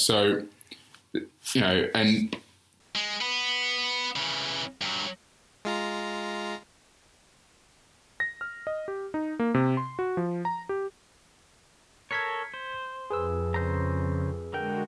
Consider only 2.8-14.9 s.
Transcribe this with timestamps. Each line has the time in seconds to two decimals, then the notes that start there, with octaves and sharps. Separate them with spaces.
2.96 G#3
3.21 B3
4.16 C#3 E3
4.82 G2 F#3
5.65 G#3 F4 A#5
8.20 A#6
8.41 F6
8.67 D#5
8.88 G4
9.14 D#4
9.39 A#3
9.54 C3
9.77 C6
9.99 F#4
10.17 F3
10.45 A#5
10.69 G4
12.11 A4 A#4 C#5 G#6 B6 C#7
12.54 C5
13.10 F2 G#4 B4 E6
13.54 C#3 C5 A#5
14.53 D3 G#3 F#4 A#4 G5